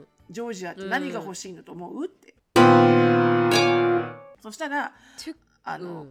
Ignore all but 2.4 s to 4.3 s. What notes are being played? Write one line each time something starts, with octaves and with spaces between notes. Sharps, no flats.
A#2 D#3 B3 C4 F4 B5
C#5 G#5 D6